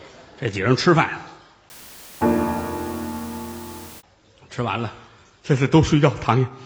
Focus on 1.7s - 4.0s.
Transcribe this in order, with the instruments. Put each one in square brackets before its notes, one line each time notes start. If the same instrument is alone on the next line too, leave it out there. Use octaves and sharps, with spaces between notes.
[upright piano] F1 D#2 F3 D4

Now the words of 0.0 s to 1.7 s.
这几人吃饭，